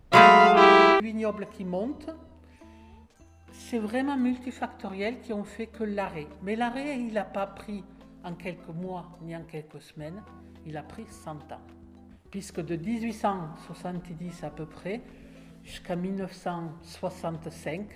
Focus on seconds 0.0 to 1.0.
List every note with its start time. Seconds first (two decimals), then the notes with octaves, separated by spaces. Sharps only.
0.13 F#3 G#3 A3 F5 B5
0.56 E4 G4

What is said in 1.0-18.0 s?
vignoble qui monte, c'est vraiment multifactoriel qui ont fait que l'arrêt. Mais l'arrêt, il n'a pas pris en quelques mois ni en quelques semaines, il a pris 100 ans. Puisque de 1870 à peu près jusqu'à 1965,